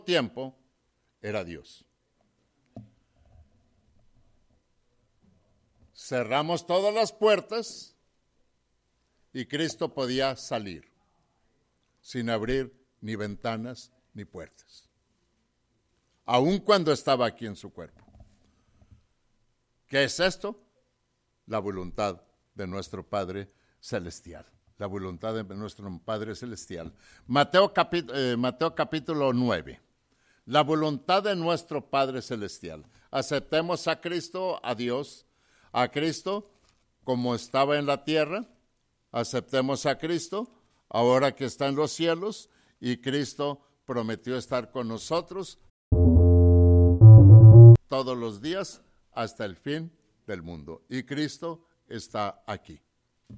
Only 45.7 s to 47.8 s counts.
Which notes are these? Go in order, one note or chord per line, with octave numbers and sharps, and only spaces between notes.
F2
E2
F2
A2
G2
A2
A2
A#2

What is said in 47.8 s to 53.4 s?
todos los días hasta el fin del mundo. Y Cristo está aquí.